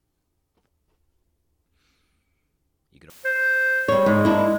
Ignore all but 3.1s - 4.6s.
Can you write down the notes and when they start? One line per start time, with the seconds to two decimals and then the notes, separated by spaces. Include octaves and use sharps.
3.25 C5
3.88 G3 C#5
4.06 G#2 G#3
4.25 A#3 D4 E4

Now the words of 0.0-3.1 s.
You could